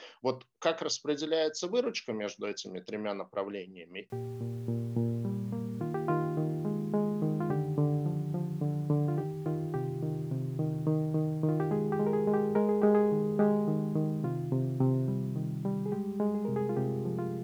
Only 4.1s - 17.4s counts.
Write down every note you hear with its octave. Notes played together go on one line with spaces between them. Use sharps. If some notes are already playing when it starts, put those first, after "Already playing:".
A#2 G4
A#2
A#2
A#2
G3
A#3
D#3 F4
G4
D#3 F4
D#3
G#3
G#3
D#3
F4
D3 G4
D3
F3
F3
D3
D3
F4
D#3 G4
D#3 F4
C3 G4
D#3
C3
D#3
D#3
D#3
D#3
F4
G4
G#3 G#4
G4
G#3
A#4
G#4
G#3
G4
G#3 A#4
G#4
G#3 G4
G#4
D#3
G#3 G4
D#3
D#3
C3 F4
C3
C3
G3
D#3
G3
G#4
G#3 G4
G#3
G#4
C3 A#4
G#4
F4
C3 G4
F3
F4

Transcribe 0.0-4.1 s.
Вот как распределяется выручка между этими тремя направлениями?